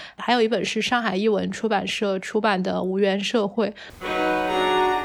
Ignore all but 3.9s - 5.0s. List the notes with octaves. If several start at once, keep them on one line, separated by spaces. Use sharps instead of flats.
F#3 D#4 B4
D4 F#4 G#4 A#5